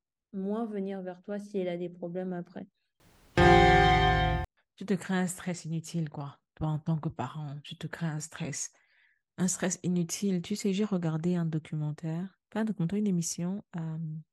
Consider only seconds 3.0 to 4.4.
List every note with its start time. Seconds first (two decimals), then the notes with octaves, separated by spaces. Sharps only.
3.37 A1 D#2 C#3 F3 G4 F#5 C6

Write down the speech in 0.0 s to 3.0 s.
moins venir vers toi si elle a des problèmes après.